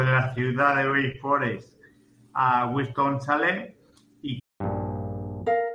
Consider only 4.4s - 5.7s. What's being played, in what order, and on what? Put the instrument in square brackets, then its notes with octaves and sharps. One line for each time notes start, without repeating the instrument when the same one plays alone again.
[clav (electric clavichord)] A#1 G2
[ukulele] A#4 F5